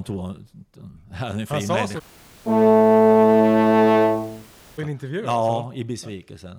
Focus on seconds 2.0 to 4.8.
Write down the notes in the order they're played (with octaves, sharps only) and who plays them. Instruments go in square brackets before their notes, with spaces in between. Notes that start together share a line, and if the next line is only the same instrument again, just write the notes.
[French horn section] A2 A3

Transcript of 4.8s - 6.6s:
i en intervju, Ja, alltså? i besvikelsen.